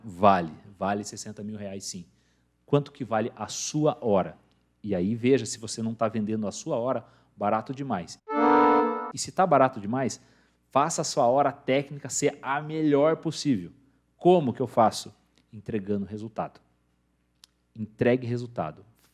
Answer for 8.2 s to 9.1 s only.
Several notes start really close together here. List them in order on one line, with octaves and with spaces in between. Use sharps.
A4 D4 A#3 B3